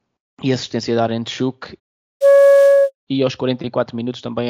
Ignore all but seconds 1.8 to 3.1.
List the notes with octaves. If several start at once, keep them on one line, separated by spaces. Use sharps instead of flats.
C#5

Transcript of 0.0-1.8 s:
e assistência de Arenchuk